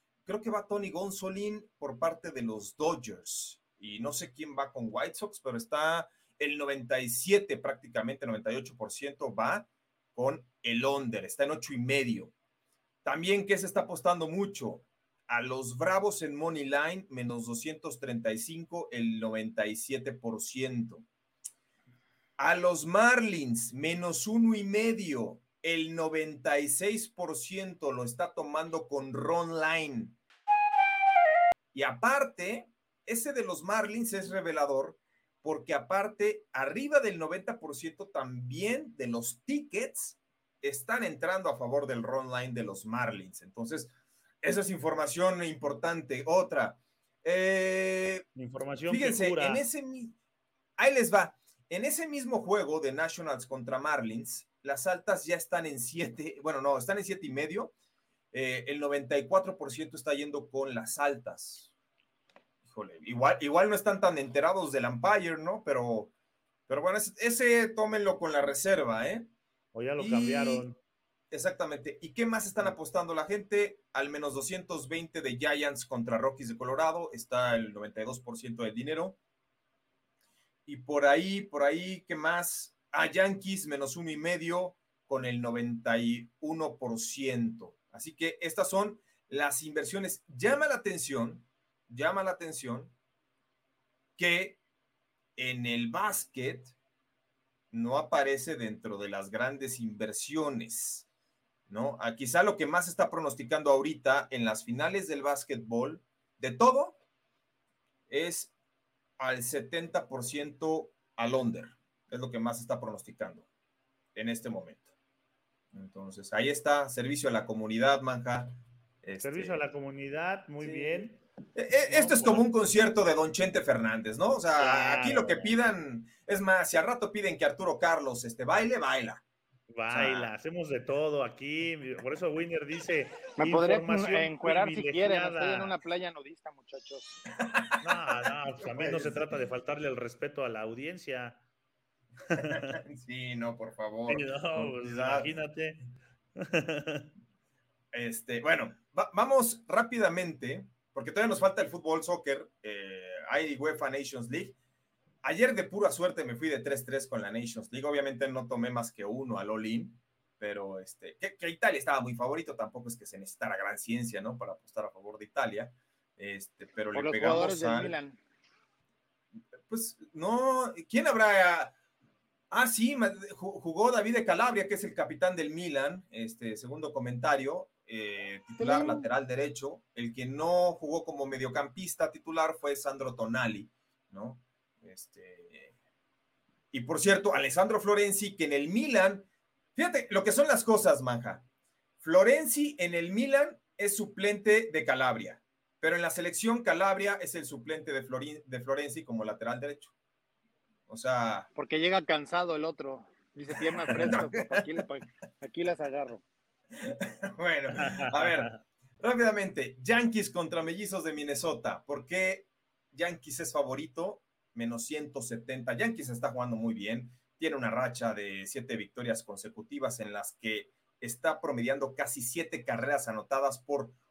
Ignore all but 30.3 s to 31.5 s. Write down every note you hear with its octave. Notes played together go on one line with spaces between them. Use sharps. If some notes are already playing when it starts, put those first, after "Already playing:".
G#5
G#5
G5
G5
F5
D#5
F5